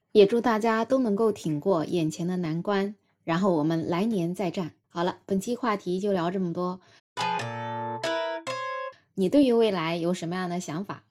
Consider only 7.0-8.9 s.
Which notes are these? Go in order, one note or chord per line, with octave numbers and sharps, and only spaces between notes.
F3 G#4 B4
A#2 A4
E4 A#4 B4
C5 C#5